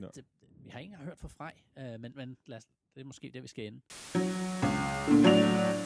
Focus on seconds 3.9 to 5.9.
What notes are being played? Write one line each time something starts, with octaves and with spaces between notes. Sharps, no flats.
F#3
C#2
A#2 D3
A2 F#3 D4 D5 F7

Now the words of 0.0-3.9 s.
det, det, vi har ikke engang hørt fra Frej, uh, men, men lad os, det er måske det, vi skal ende.